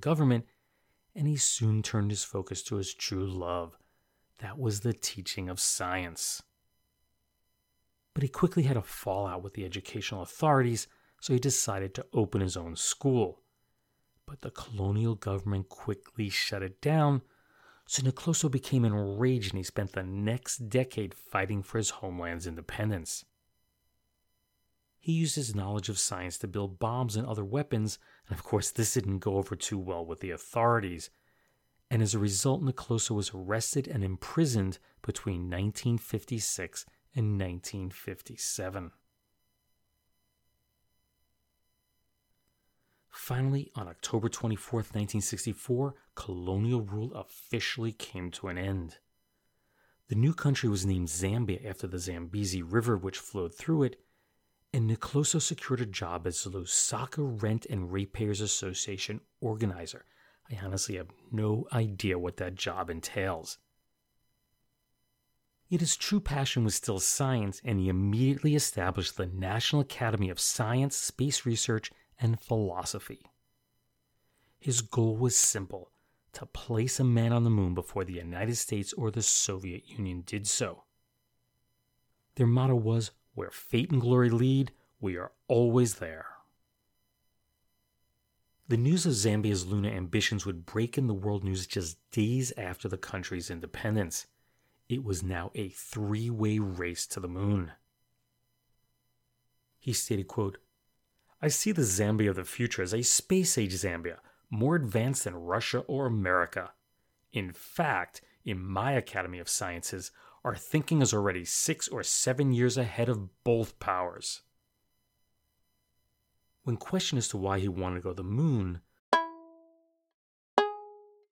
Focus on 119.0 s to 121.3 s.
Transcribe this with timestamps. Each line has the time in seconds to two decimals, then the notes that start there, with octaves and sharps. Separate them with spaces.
119.13 E4
120.58 G#4